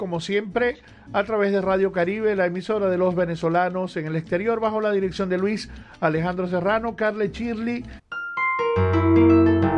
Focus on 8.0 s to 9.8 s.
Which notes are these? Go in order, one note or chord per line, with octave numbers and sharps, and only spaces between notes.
F6
C6
A#4
F#2
E4
A#3
E5
A4
F#1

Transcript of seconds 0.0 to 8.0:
como siempre a través de Radio Caribe, la emisora de los venezolanos en el exterior, bajo la dirección de Luis Alejandro Serrano, Carle Chirli,